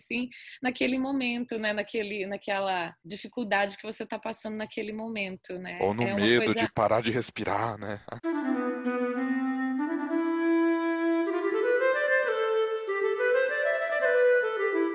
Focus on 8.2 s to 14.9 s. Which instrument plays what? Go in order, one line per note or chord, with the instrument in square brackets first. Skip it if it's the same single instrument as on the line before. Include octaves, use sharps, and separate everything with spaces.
[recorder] E4
D4
C4
B3
B3
B3
C4
D4
E4
D4
E4
G4
F4
G4
A4
B4
C5
D5
C5
B4
A4
G4
A4
B4
C5
D5
E5
E5
D5
C5
B4
A4
G4
E4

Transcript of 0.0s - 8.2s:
sim naquele momento, né, naquele, naquela dificuldade que você está passando naquele momento, né? Ou no É medo de coisa parar de respirar, né?